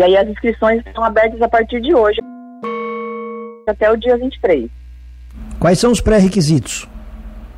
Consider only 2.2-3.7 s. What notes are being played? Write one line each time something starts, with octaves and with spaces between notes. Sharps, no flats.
B3
A3 A#4 C#6 C#7